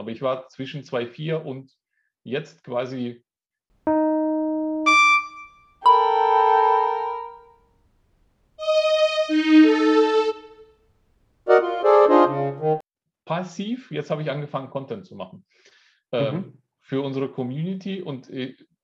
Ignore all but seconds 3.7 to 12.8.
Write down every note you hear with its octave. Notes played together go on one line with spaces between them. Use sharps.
D#4
D6
A4 A#4 G5 B5
D#5
D#4
A4
F#4 A#4 D5 D#5 F#5
F4
G#4 A4 C5 D5
D4 D#4 F4 G#4 C5 D#5
C#3
D#3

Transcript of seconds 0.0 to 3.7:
Aber ich war zwischen 2004 und jetzt quasi